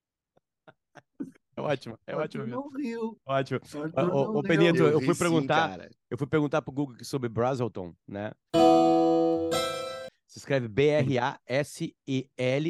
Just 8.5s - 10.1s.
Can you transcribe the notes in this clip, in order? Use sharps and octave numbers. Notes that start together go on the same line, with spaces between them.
E3 B3
C5 E5 G5 C6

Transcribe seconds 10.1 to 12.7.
Se escreve B-R-A-S-E-L-T-O-N,